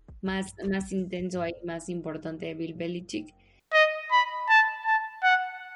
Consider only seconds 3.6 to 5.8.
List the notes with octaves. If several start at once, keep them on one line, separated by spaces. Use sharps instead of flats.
D#5
B5
A5
A5
F#5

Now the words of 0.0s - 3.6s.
más, más intenso y más importante de Bill Belichick.